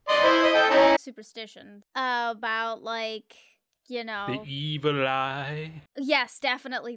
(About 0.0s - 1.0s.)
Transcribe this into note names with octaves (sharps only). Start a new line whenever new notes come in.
D5 D#5 C6
E4 C5
D#5
A4 G5
C#4 D#4 E4